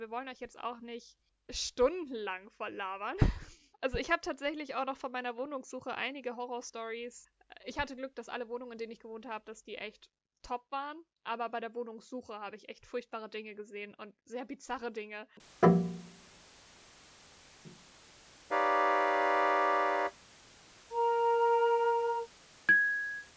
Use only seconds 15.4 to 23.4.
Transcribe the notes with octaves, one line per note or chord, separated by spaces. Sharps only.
A#1 E3 F#3 G3 A#3
D#4 G4 B4 C#5 D5 F5
A#4 A#5
G#6